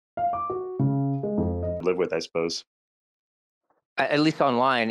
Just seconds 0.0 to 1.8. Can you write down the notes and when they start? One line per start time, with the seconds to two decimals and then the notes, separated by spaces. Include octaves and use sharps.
0.17 F5
0.33 D6
0.50 F#4
0.79 C#3
1.23 G#3
1.38 F2
1.63 D#5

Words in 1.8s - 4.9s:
live with, I suppose at least online.